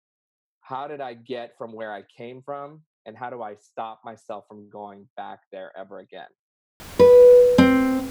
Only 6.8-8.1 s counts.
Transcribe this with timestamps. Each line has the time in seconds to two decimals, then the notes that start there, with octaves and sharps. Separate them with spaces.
6.99 B4
7.58 C4